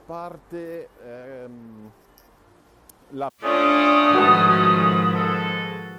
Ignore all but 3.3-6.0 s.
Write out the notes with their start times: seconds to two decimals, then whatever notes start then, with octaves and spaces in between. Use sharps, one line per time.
3.43 A3 C#4 D4 F4 D5 D#6
4.14 G#2 D#3 F3 F#4 B4 A5
5.15 G#3 G#4 A4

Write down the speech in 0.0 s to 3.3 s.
parte ehm, la